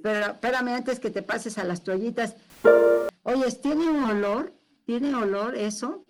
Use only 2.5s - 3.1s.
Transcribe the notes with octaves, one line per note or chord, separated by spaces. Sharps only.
F4 A#4 D5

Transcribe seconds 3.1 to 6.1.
Oye, ¿tiene un olor? ¿Tiene olor eso?